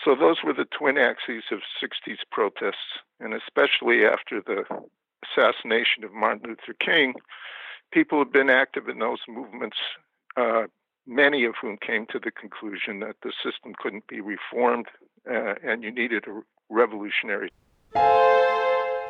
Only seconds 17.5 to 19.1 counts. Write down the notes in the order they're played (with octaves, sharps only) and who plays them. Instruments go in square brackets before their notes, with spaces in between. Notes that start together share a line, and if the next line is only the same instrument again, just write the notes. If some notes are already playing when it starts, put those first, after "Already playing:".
[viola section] A4 C5 [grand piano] F5 G#5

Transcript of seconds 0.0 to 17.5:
so those were the twin axes of 60s protests, and especially after the assassination of Martin Luther King, people have been active in those movements uh, many of whom came to the conclusion that the system couldn't be reformed uh, and you needed a revolutionary